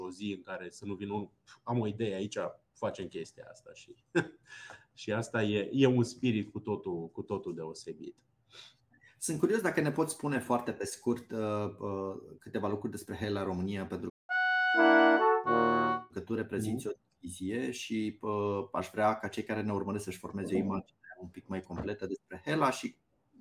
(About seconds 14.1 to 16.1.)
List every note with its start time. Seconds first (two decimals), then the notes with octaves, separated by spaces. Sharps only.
14.31 F#5
14.76 A#3 D4 E4
15.17 F#4 A4
15.46 D#2 A#2 F#4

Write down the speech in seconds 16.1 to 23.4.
că tu reprezinți mm. o divizie și uh, aș vrea ca cei care ne urmăresc să-și formeze o imagine un pic mai completă despre Hela și